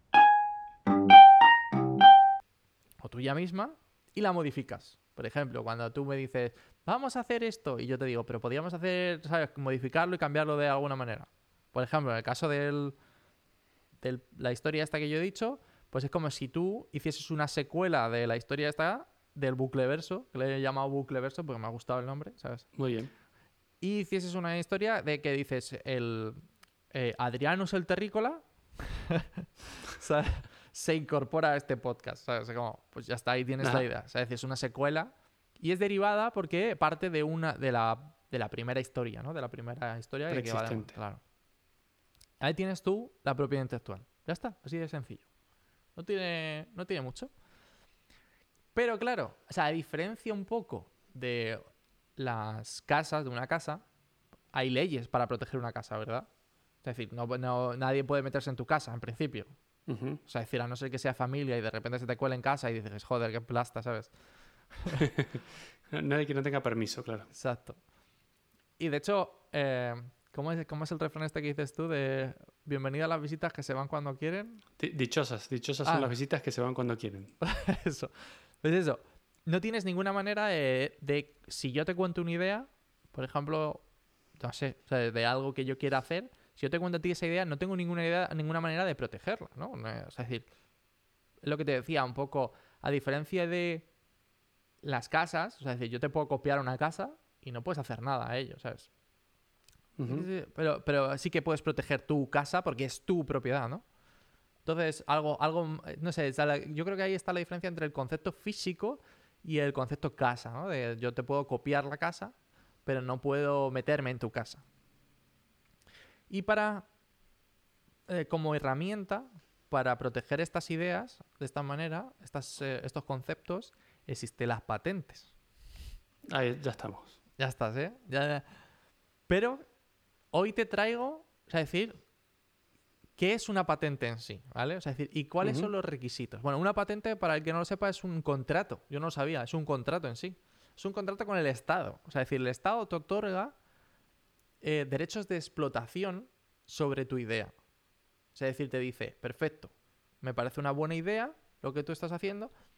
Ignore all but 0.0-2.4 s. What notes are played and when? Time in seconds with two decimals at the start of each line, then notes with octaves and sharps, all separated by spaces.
0.14 G#5
0.87 G2
1.10 G5
1.41 A#5
1.72 C2
2.01 G5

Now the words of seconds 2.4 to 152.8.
o tuya misma, y la modificas. Por ejemplo, cuando tú me dices, vamos a hacer esto, y yo te digo, pero podríamos hacer, ¿sabes? Modificarlo y cambiarlo de alguna manera. Por ejemplo, en el caso del, de la historia esta que yo he dicho, pues es como si tú hicieses una secuela de la historia esta del bucle verso, que le he llamado bucle verso porque me ha gustado el nombre, ¿sabes? Muy bien. Y hicieses una historia de que dices el eh, Adrianus el terrícola ¿sabes? Se incorpora a este podcast, ¿sabes? Como, pues ya está, ahí tienes Ajá. la idea, ¿sabes? Es una secuela y es derivada porque parte de una de la, de la primera historia, ¿no? De la primera historia que va de- claro. Ahí tienes tú la propiedad intelectual. Ya está, así de sencillo. No tiene, no tiene mucho. Pero claro, o sea, a diferencia un poco de las casas, de una casa, hay leyes para proteger una casa, ¿verdad? Es decir, no, no- nadie puede meterse en tu casa, en principio. Ujú. O sea, decir, a no ser que sea familia y de repente se te cuela en casa y dices, joder, qué plasta, ¿sabes? Nadie que no tenga permiso, claro. Exacto. Y de hecho, eh, ¿Cómo es, ¿Cómo es el refrán este que dices tú de bienvenida a las visitas que se van cuando quieren? Di- Dichosas, dichosas Ah. son las visitas que se van cuando quieren. eso. Pues eso. No tienes ninguna manera de, de- Si yo te cuento una idea, por ejemplo, no sé, o sea, de algo que yo quiera hacer, si yo te cuento a ti esa idea, no tengo ninguna idea, ninguna manera de protegerla, ¿no? Es decir, lo que te decía un poco, a diferencia de las casas, o sea, es decir, yo te puedo copiar una casa y no puedes hacer nada a ello, ¿sabes? Pero, pero sí que puedes proteger tu casa porque es tu propiedad, ¿no? Entonces, algo, algo, no sé, yo creo que ahí está la diferencia entre el concepto físico y el concepto casa, ¿no? De yo te puedo copiar la casa, pero no puedo meterme en tu casa. Y para, eh, como herramienta, para proteger estas ideas de esta manera, estas, eh, estos conceptos, existen las patentes. Ahí ya estamos. Ya estás, ¿eh? Ya, ya. Pero hoy te traigo, o sea, decir, ¿qué es una patente en sí? ¿Vale? O sea, decir, ¿y cuáles son los requisitos? Bueno, una patente, para el que no lo sepa, es un contrato. Yo no lo sabía, es un contrato en sí. Es un contrato con el Estado. O sea, decir, el Estado te otorga eh, derechos de explotación sobre tu idea. O sea, decir, te dice, perfecto, me parece una buena idea lo que tú estás haciendo.